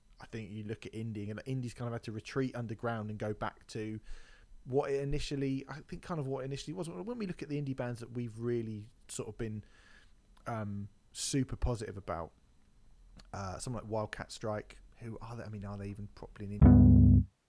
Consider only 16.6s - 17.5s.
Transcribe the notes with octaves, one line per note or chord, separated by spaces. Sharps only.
C#2 G2 B3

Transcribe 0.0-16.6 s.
I think you look at indie and indie's kind of had to retreat underground and go back to what it initially I think kind of what it initially was. When we look at the indie bands that we've really sort of been um, super positive about uh, someone like Wildcat Strike who are they I mean are they even properly an